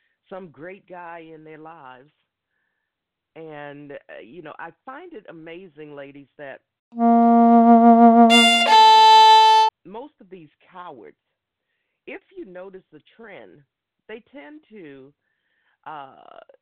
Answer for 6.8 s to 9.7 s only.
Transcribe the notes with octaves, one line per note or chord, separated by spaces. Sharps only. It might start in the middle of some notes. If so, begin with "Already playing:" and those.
A#3
F5
A4